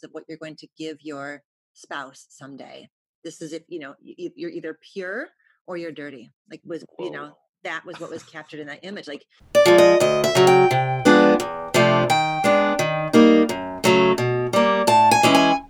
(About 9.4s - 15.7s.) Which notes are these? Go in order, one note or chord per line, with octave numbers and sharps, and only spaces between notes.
D5
F3 G#3
D#5
D2 D#5
E5
C#3 F#3
G5
C3
F3 G#3 B3 D4
E2
C3 F3 A3 D4
D#3 G5
G#3 B3 D4
D#3
G3 A#3 D#4
F#2
C#3 F#3 A3
B2
G3 A#3
A2 A5
G#5
E3 G#3 C#4 E4
G#5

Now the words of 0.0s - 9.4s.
of what you're going to give your spouse someday. This is if, you know, you're either pure or you're dirty. Like was, Whoa. you know, that was what was captured in that image. Like